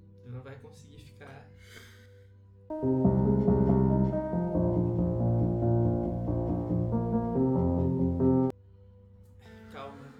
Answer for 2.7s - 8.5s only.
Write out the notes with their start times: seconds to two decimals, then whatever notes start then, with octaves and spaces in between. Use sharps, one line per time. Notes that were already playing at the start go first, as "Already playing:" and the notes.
Already playing: D#4
2.82 C3
3.05 C2
3.25 G#3
3.48 C2
3.69 C2
3.90 D#4
4.13 D#4
4.33 F3
4.54 A#1
4.76 A#1
4.98 A#1
5.20 A#2
5.41 A#1
5.62 A#2
5.84 A#1
6.06 A#2
6.27 A#1
6.49 A#1
6.70 A#1
6.92 A#3
7.13 A#3
7.35 C3
7.55 F2
7.78 C3
7.99 F2
8.20 C3